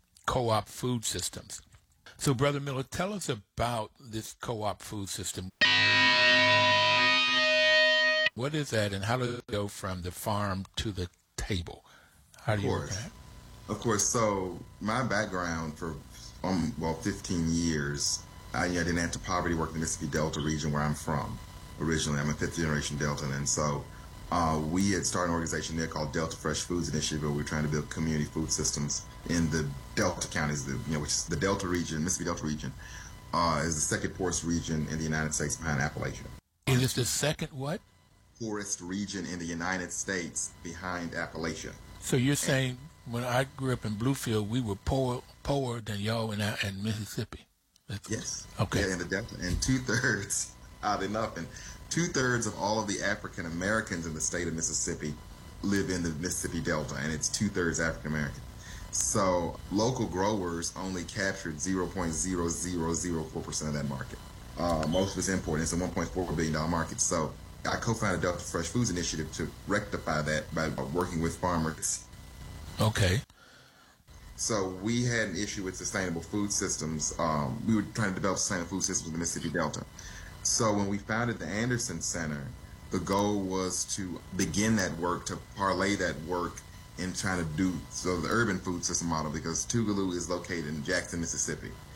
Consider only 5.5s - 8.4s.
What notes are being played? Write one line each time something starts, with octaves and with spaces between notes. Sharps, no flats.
D#5 B5